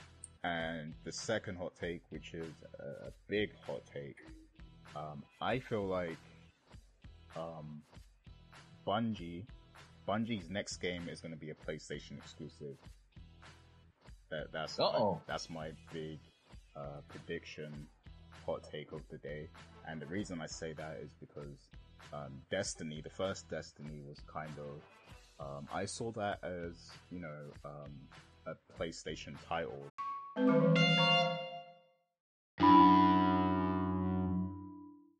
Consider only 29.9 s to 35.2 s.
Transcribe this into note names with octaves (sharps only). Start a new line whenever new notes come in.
C#6
G#3 C4 B4
D#3 G3 D6
E3
F5
C5 A#5 C#6
F#2 D4 E4 B5